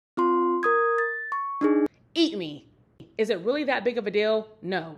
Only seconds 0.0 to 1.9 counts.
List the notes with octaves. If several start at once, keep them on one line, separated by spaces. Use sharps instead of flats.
C4 F4 C6
A#4 D#6 G#6
A6
C#6
D4 D#4 G#4